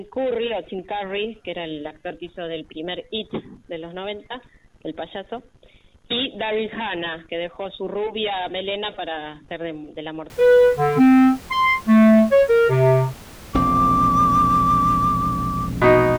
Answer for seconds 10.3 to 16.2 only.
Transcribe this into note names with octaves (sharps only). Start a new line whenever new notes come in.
B4
D3
C4
C6
A3
C#5
A#4
C3
E1 A#1 C4 D6
B2 D#4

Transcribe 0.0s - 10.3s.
Curry o Tim Curry, que era el actor que hizo del primer It de los 90, el payaso, y Daryl Hannah, que dejó su rubia melena para ser de, de la,